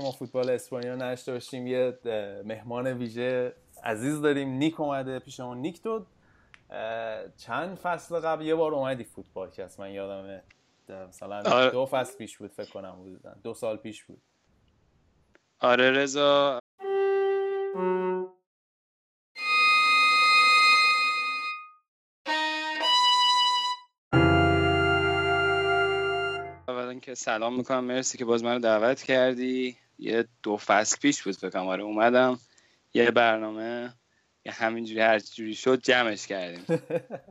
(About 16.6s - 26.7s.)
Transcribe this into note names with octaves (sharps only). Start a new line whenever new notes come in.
G4
F#3
D#6 C7
D#4
B5
F2 C#3 E3 G4 F5 F6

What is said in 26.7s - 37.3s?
اولا که سلام می‌کنم. مرسی که باز منو دعوت کردی. یه دو فصل پیش بود فکرم آره اومدم. یه برنامه یه همینجوری هر جوری شد جمعش کردیم.